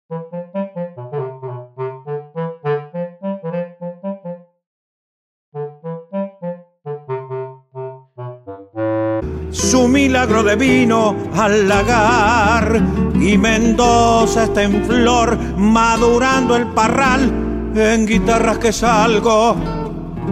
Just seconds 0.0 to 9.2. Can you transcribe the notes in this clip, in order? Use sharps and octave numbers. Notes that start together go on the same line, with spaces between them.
E3
F3
G3
F3
B2
D3
C3
C3
B2
C3
D3
E3
D3
F3
G3
E3
F3
F3
G3
F3
D3
E3
G3
F3
D3
C3
C3
C3
B2
G2
A2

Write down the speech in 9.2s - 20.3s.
su milagro de vino al lagar. Y Mendoza está en flor, madurando el parral en guitarras que salgo